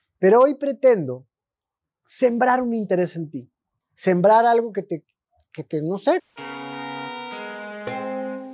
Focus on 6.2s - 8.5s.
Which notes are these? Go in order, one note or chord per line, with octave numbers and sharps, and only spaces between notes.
C#3 B3 A#4
G#3
C4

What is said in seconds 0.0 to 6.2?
Pero hoy pretendo sembrar un interés en ti, sembrar algo que te, que te, no sé,